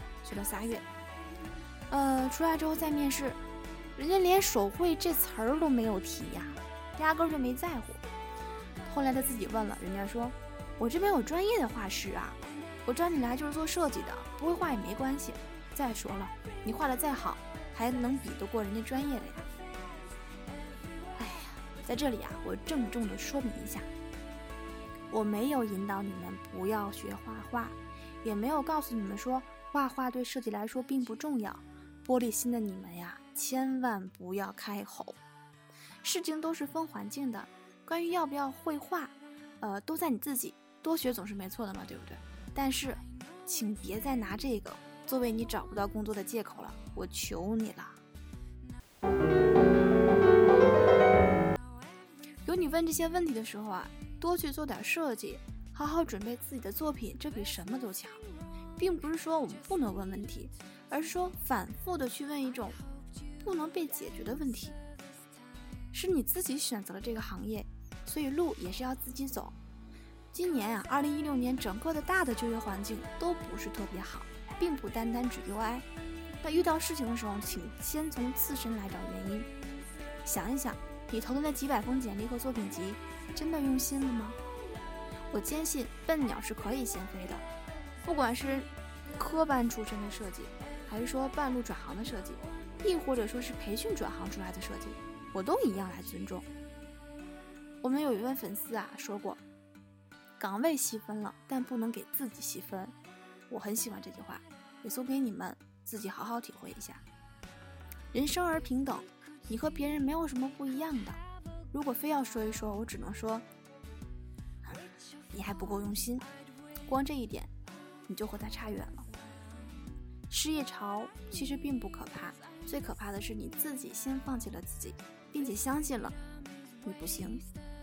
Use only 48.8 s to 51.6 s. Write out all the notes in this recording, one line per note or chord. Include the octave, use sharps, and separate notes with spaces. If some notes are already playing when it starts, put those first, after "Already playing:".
C2 G4
D#3
F#4
A3
B1 G4
F#3
A3
G2 G4
A3 F#4 A4
G2 G4 B4
G2 A4 C5
G3 B4 D#5
C5 E5
G2 D#5 F#5
F#1
E3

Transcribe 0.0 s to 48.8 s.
学了仨月。呃，出来之后再面试，人家连手绘这词儿都没有提呀，压根儿就没在乎。后来他自己问了，人家说：“我这边有专业的画师啊，我招你来就是做设计的，不会画也没关系。再说了，你画的再好，还能比得过人家专业的？”呀，在这里啊，我郑重的说明一下，我没有引导你们不要学画画，也没有告诉你们说画画对设计来说并不重要。玻璃心的你们呀，千万不要开吼。事情都是分环境的，关于要不要绘画，呃，都在你自己。多学总是没错的嘛，对不对？但是，请别再拿这个作为你找不到工作的借口了，我求你了。